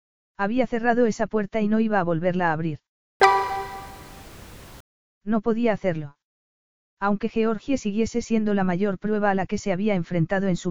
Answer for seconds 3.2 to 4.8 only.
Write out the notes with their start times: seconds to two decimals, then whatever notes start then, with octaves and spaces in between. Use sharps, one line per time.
3.21 G4 G5 B5 D6